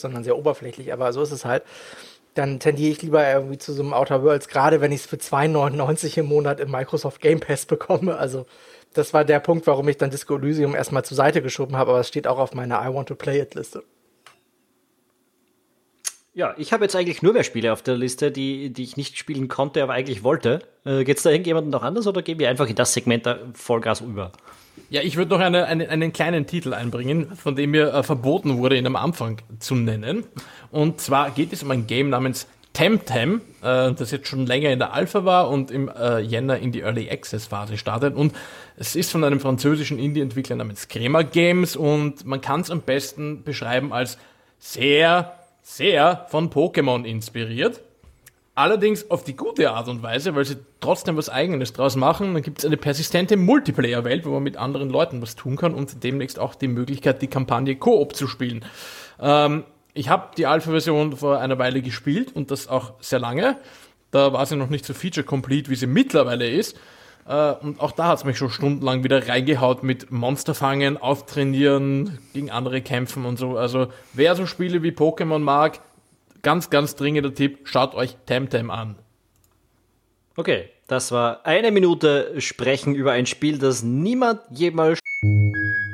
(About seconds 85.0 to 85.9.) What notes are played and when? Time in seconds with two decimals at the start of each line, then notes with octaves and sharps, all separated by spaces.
85.05 C#7
85.23 G#2
85.54 G#6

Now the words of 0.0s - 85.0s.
sondern sehr oberflächlich, aber so ist es halt, dann tendiere ich lieber irgendwie zu so einem Outer Worlds, gerade wenn ich es für 2,99 im Monat im Microsoft Game Pass bekomme. Also das war der Punkt, warum ich dann Disco Elysium erstmal zur Seite geschoben habe, aber es steht auch auf meiner I Want to Play It Liste. Ja, ich habe jetzt eigentlich nur mehr Spiele auf der Liste, die, die ich nicht spielen konnte, aber eigentlich wollte. Äh, Geht es da irgendjemandem noch anders oder gehen wir einfach in das Segment da Vollgas über? Ja, ich würde noch eine, eine, einen kleinen Titel einbringen, von dem mir äh, verboten wurde, ihn am Anfang zu nennen. Und zwar geht es um ein Game namens Temtem, äh, das jetzt schon länger in der Alpha war und im äh, Jänner in die Early Access Phase startet. Und es ist von einem französischen Indie-Entwickler namens Crema Games und man kann es am besten beschreiben als sehr, sehr von Pokémon inspiriert. Allerdings auf die gute Art und Weise, weil sie trotzdem was Eigenes draus machen. Dann gibt es eine persistente Multiplayer-Welt, wo man mit anderen Leuten was tun kann und demnächst auch die Möglichkeit, die Kampagne Koop zu spielen. Ähm, ich habe die Alpha-Version vor einer Weile gespielt und das auch sehr lange. Da war sie noch nicht so feature-complete, wie sie mittlerweile ist. Äh, und auch da hat es mich schon stundenlang wieder reingehaut mit Monster fangen, auftrainieren, gegen andere kämpfen und so. Also wer so Spiele wie Pokémon mag, ganz, ganz dringender Tipp, schaut euch Temtem an. Okay, das war eine Minute Sprechen über ein Spiel, das niemand jemals